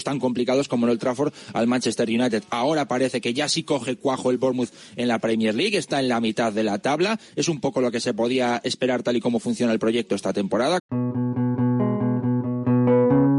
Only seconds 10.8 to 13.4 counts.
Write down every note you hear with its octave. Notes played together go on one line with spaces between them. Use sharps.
B2
B2
B2
B2
G#3
B2
B2
B2
B2
B3
C#3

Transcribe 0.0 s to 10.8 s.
tan complicados como en el Trafford al Manchester United. Ahora parece que ya sí coge cuajo el Bournemouth en la Premier League, está en la mitad de la tabla, es un poco lo que se podía esperar tal y como funciona el proyecto esta temporada,